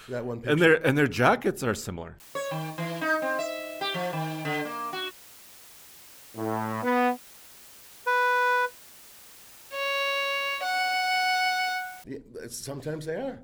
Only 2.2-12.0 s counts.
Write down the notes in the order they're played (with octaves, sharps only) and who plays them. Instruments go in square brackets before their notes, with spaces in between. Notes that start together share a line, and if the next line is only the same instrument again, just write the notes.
[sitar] C#5
D#3
E3
D#4
C4
E5
G4
F3
D#3
D3
A#3
F#4
[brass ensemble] A2
B3
[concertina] B4
[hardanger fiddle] C#5
F#5